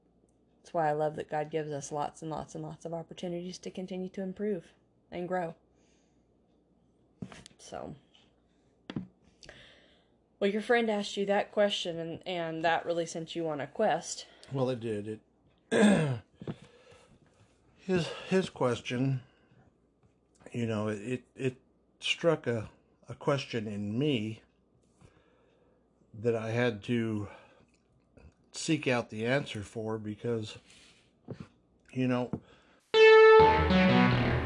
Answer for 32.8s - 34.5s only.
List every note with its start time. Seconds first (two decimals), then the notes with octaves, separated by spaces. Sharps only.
32.94 A4
33.40 D#2
33.70 F#3
33.89 B2
34.11 D#1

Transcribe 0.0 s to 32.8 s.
that's why I love that God gives us lots and lots and lots of opportunities to continue to improve and grow. So, well, your friend asked you that question, and, and that really sent you on a quest. Well, it did. It his his question, you know, it it struck a a question in me that I had to seek out the answer for because you know